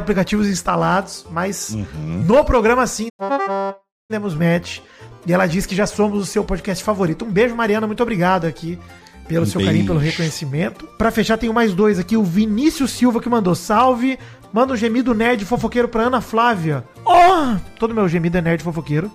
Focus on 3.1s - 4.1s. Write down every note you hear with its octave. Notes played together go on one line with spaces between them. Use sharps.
G3
C#4
G4
G3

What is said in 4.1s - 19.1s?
demos match. E ela disse que já somos o seu podcast favorito. Um beijo, Mariana, muito obrigado aqui pelo Um seu carinho, pelo beijo. reconhecimento. Pra fechar, tenho mais dois aqui. O Vinícius Silva que mandou salve. Manda um gemido nerd fofoqueiro pra Ana Flávia. Oh! Todo meu gemido é nerd fofoqueiro.